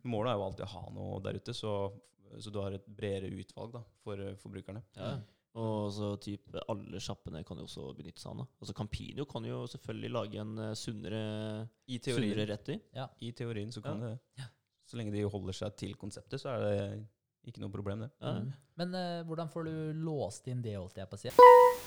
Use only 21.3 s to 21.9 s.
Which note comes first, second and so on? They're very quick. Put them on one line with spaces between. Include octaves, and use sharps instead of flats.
B4 B5 A#5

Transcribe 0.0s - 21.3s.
Målet er jo alltid å ha noe der ute, så, så du har et bredere utvalg da, for eh, forbrukerne. Ja. Og så typ alle sjappene kan jo også benytte seg av den. Altså Campino kan jo selvfølgelig lage en eh, sunnere, I sunnere rett i. Ja. i teorien så kan Ja. det Så lenge de holder seg til konseptet, så er det ikke noe problem, det. Ja. Men uh, hvordan får du låst inn det, holdt jeg på å si?